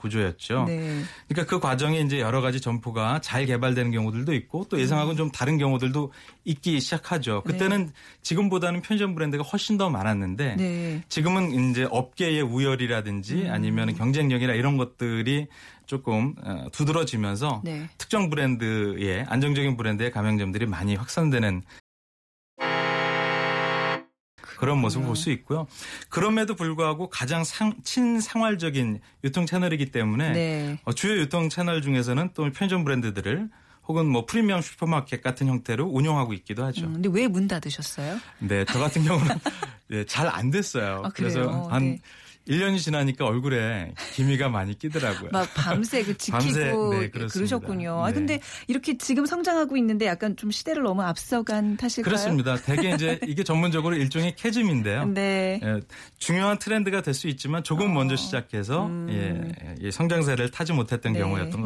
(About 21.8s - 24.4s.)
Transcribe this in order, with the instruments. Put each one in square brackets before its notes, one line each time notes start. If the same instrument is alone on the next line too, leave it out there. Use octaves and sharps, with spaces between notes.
[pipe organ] C3 E3 C4 G#4 A#4 C#6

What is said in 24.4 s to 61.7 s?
그런 모습을 볼 수 있고요. 그럼에도 불구하고 가장 상, 친생활적인 유통 채널이기 때문에 네. 어, 주요 유통 채널 중에서는 또 편의점 브랜드들을 혹은 뭐 프리미엄 슈퍼마켓 같은 형태로 운영하고 있기도 하죠. 음, 근데 왜 문 닫으셨어요? 네, 저 같은 경우는 네, 잘 안 됐어요. 아, 그래서? 한 네. 1년이 지나니까 얼굴에 기미가 많이 끼더라고요. 막 밤새 그 지키고 밤새, 네. 그러셨군요. 아 네. 근데 이렇게 지금 성장하고 있는데 약간 좀 시대를 너무 앞서간 탓일까요? 그렇습니다. 대개 이제 이게 전문적으로 일종의 캐즘인데요. 네. 예, 중요한 트렌드가 될 수 있지만 조금 먼저 시작해서 예, 예, 성장세를 타지 못했던 경우였던 것 같아요.